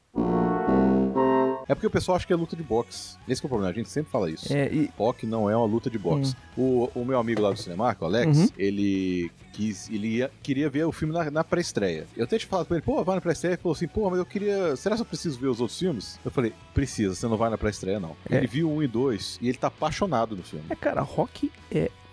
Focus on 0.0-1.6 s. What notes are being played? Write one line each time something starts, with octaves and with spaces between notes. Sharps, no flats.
A#1 A3 A#3 F#4
C2
C3 A3 C5 A#5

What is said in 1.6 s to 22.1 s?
É porque o pessoal acha que é luta de boxe. Esse que é o problema, a gente sempre fala isso. É, e. Rock não é uma luta de boxe. O, o meu amigo lá do Cinemark, o Alex, Uhum. ele quis, ele ia- queria ver o filme na, na pré-estreia. Eu até te falado pra ele, pô, vai na pré-estreia. Ele falou assim, pô, mas eu queria. Será que eu preciso ver os outros filmes? Eu falei, precisa, você não vai na pré-estreia, não. É. Ele viu um e dois e ele tá apaixonado no filme. É, cara, rock é